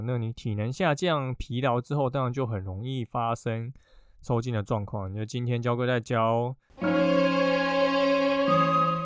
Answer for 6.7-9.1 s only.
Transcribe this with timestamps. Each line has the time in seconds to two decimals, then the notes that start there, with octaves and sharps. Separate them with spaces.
6.81 F3 C#4 D#4 C5 C#5 F6
8.48 E3 D#6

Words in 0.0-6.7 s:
那你体能下降、疲劳之后，当然就很容易发生抽筋的状况。就今天教哥在教